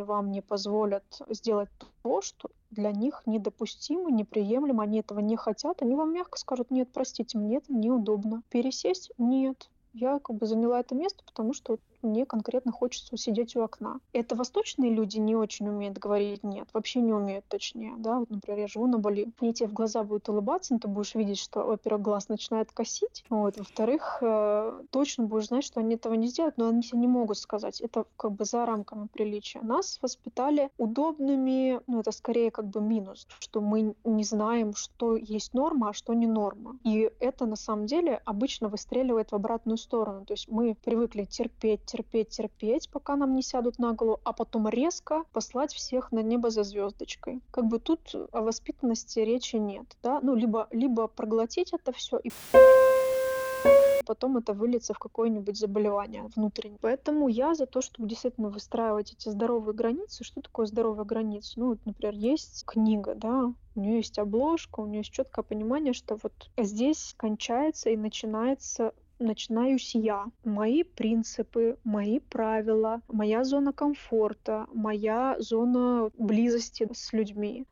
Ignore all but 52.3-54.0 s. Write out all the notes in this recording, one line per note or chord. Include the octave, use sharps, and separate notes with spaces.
C5
C#5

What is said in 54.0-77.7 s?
потом это выльется в какое-нибудь заболевание внутреннее. Поэтому я за то, чтобы действительно выстраивать эти здоровые границы. Что такое здоровая граница? Ну, вот, например, есть книга, да, у нее есть обложка, у нее есть четкое понимание, что вот здесь кончается и начинается начинаюсь я. Мои принципы, мои правила, моя зона комфорта, моя зона близости с людьми.